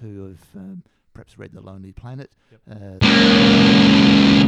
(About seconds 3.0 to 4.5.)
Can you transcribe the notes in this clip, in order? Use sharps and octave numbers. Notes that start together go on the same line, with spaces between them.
C#2 A#3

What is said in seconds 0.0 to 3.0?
who have um, perhaps read The Lonely Planet, uh,